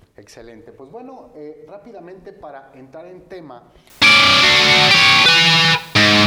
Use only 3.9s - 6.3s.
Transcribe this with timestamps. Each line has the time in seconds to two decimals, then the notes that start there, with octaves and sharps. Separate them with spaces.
4.02 C#4 D5
4.42 D4 F#4
4.91 G4 C#5
5.26 B4 G#5
5.96 G#2